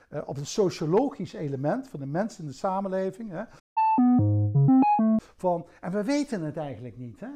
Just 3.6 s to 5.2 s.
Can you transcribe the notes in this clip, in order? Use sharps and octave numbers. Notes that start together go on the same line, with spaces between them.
A5
B3
G#2
C#3
C4
G#5
A3